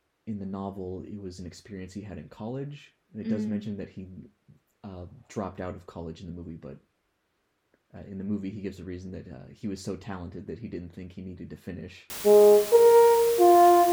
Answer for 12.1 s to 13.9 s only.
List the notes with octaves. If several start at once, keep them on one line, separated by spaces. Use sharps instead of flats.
G#3
A#4
F4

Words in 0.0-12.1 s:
in the novel it was an experience he had in college. It does Mm. mention that he uh, dropped out of college in the movie, but uh, in the movie he gives a reason that uh, he was so talented that he didn't think he needed to finish.